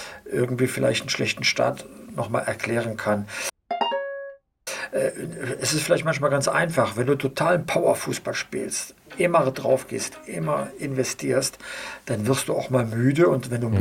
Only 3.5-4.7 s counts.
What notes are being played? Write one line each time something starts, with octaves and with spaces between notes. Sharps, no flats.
F5
A#5
C#5